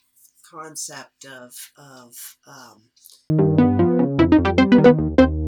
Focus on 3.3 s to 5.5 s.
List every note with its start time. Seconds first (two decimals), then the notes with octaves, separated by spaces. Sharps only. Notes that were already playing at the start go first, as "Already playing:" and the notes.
Already playing: D#3
3.39 G2
3.58 B3
3.79 F3
3.99 C#3
4.18 F2 E3 E4
4.32 D#4
4.39 F2
4.45 G3 G4
4.58 G3 C4 C5
4.72 B3 B4
4.78 D#3
4.84 B3 B4
4.99 D#2
5.18 D#2 C4 C5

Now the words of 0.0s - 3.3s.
concept of of um,